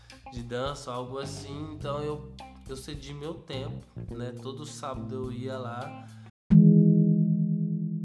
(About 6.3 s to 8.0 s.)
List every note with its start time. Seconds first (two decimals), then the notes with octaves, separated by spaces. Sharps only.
6.51 D#3 E3 G#3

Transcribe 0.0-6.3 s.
de dança, algo assim. Então eu, eu cedi meu tempo, né? Todo sábado eu ia lá